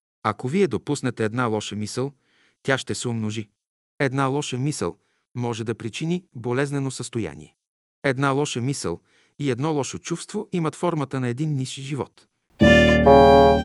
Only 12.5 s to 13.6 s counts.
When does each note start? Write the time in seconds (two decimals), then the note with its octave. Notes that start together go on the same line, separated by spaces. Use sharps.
12.61 D#1 F4 D5
13.06 C#3 G5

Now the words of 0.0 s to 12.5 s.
Ако вие допуснете една лоша мисъл, тя ще се умножи. Една лоша мисъл може да причини болезнено състояние. Една лоша мисъл и едно лошо чувство имат формата на един ниш живот.